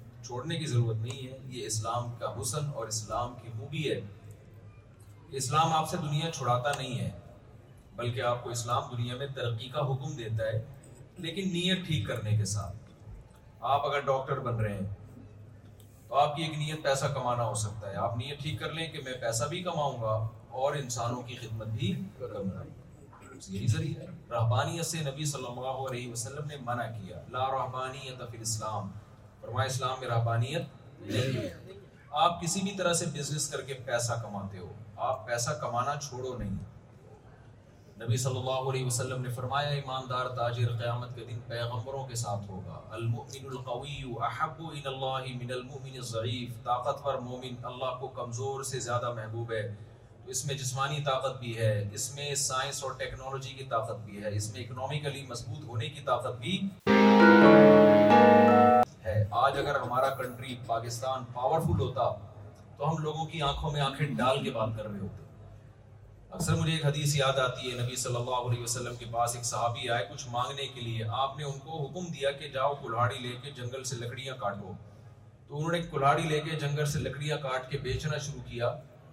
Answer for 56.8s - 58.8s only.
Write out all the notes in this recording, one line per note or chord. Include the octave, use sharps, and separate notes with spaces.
G#2 C4 G4 A#4
E4 F4 B4 F6 F#6
D3 E3 A4 C#5 D#5 C#6
A#3 B4 D#5 G#5 A5
F#5 E6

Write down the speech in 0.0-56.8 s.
چھوڑنے کی ضرورت نہیں ہے یہ اسلام کا حسن اور اسلام کی خوبی ہے اسلام آپ سے دنیا چھڑاتا نہیں ہے بلکہ آپ کو اسلام دنیا میں ترقی کا حکم دیتا ہے لیکن نیت ٹھیک کرنے کے ساتھ آپ اگر ڈاکٹر بن رہے ہیں تو آپ کی ایک نیت پیسہ کمانا ہو سکتا ہے آپ نیت ٹھیک کر لیں کہ میں پیسہ بھی کماؤں گا اور انسانوں کی خدمت بھی کرنا ذریعہ رحبانیت سے نبی صلی اللہ علیہ وسلم نے منع کیا لا فی اسلام فرما اسلام میں رحبانیت نہیں ہے آپ کسی بھی طرح سے بزنس کر کے پیسہ کماتے ہو آپ پیسہ کمانا چھوڑو نہیں نبی صلی اللہ علیہ وسلم نے فرمایا ایماندار تاجر قیامت کے دن پیغمبروں کے ساتھ ہوگا المؤمن المؤمن القوی اللہ من الضعیف طاقتور مومن اللہ کو کمزور سے زیادہ محبوب ہے تو اس میں جسمانی طاقت بھی ہے اس میں سائنس اور ٹیکنالوجی کی طاقت بھی ہے اس میں اکنامیکلی مضبوط ہونے کی طاقت بھی